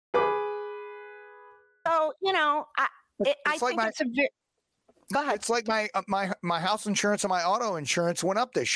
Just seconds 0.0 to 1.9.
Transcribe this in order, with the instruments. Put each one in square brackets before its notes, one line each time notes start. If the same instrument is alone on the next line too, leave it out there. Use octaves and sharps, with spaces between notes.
[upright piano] G#4 B4 D6